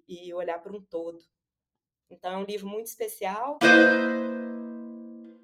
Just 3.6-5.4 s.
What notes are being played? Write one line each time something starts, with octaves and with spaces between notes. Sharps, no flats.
A#3 E4 B4 C5 D#5